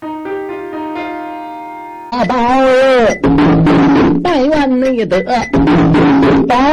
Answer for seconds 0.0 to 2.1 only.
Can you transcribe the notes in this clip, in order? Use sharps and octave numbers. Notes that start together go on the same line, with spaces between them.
D#4
G4
F4
D#4
F4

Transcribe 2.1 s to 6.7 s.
保佑，但愿内得保